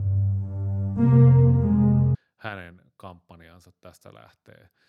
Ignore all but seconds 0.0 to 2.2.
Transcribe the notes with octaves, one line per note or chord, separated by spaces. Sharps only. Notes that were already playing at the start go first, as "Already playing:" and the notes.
Already playing: G2
G2
F2 C3 A#3
F2 C3 G#3